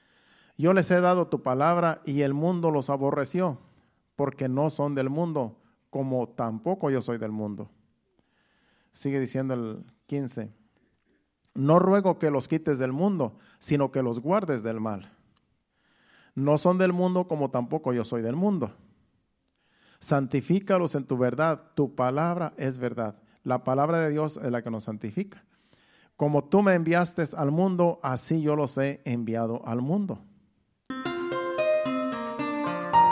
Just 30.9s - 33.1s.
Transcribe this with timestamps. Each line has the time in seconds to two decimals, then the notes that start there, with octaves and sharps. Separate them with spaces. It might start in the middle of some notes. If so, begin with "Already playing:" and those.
Already playing: C4
31.05 F4
31.32 C5
31.58 D#5
31.85 C4
32.12 A#3
32.39 D4
32.66 F3
32.93 F3 A#5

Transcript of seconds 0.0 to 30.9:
yo les he dado tu palabra y el mundo los aborreció, porque no son del mundo, como tampoco yo soy del mundo. Sigue diciendo el 15 no ruego que los quites del mundo, sino que los guardes del mal. No son del mundo como tampoco yo soy del mundo. Santifícalos en tu verdad. Tu palabra es verdad. La palabra de Dios es la que nos santifica. Como tú me enviaste al mundo, así yo los he enviado al mundo.